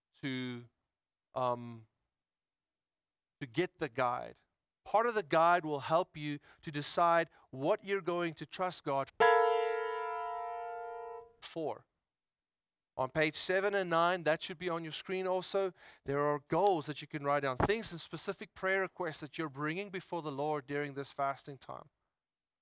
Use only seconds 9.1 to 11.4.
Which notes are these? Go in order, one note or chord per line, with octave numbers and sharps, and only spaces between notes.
A4 A#4 F5 B5 G#6